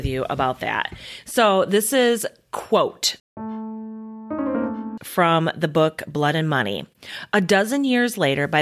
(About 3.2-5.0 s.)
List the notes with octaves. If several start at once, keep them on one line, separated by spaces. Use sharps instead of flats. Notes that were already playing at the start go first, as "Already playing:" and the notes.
A3
D#4
C#4
C4
A#3
A3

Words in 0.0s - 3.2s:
you about that. So this is quote